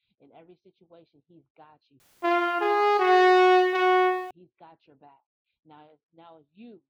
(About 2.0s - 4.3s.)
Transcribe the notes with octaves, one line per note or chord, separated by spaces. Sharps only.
F4
G#4
F#4
F#4